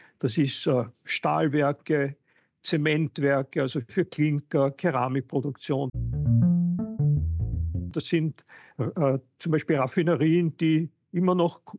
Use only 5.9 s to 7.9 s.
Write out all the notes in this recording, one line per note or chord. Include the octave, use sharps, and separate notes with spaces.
A#1
D2
A#2
F3
A3
D3
E2
A1
E2
F2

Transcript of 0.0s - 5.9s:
das ist äh, Stahlwerke, Zementwerke, also für Klinker, Keramikproduktion.